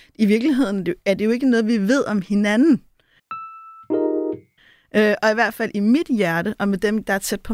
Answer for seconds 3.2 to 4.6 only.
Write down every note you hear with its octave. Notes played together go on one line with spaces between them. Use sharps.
E6
D#4 F4 G4 G#4 A#4 D#5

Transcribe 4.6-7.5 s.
Øh, og i hvert fald i mit hjerte, og med dem, der er tæt på